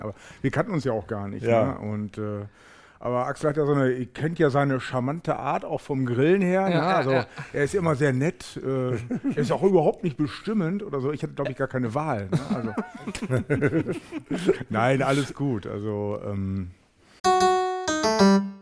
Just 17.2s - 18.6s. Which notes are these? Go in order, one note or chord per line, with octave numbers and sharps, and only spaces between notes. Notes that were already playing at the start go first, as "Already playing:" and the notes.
F#4
F#4
D#4
A3
G3